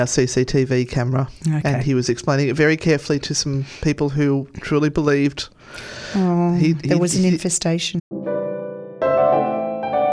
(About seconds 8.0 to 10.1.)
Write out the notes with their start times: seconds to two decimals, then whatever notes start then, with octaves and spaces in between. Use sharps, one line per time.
8.11 E3 G3 C4
8.26 B4 D5
9.02 C5 E5
9.17 D5 F#5
9.32 E3 A3 C4 E5 G5
9.83 G5
9.93 D5 F#5